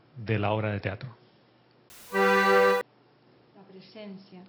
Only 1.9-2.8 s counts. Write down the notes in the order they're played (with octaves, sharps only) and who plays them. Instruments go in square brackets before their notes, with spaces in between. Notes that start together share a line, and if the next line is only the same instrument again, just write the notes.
[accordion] G3 G4 [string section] B4